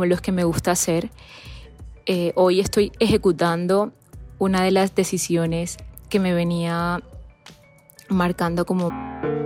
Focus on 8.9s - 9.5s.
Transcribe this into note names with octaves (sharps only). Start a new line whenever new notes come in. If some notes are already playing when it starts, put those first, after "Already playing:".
Already playing: D2 C3
D3 A#3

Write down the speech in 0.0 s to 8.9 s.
los que me gusta hacer. Eh, hoy estoy ejecutando una de las decisiones que me venía marcando como